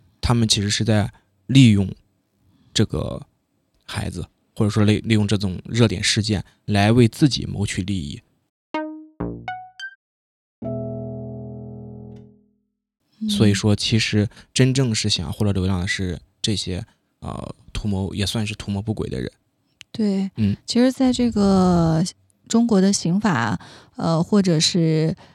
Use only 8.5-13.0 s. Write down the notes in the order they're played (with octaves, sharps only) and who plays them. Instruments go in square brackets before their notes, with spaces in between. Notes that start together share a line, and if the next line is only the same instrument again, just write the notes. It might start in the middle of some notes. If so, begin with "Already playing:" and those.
[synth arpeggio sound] D#4
A#1
F#5
G6
[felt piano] E1 E5